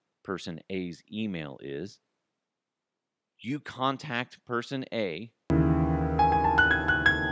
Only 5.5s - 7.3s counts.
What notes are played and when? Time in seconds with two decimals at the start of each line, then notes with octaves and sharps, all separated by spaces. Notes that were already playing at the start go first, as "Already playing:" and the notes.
Already playing: D#2 C#3 E3
6.19 G#5
6.32 G#5
6.44 A5
6.58 F#6
6.71 G#6
6.88 F#6
7.06 G#6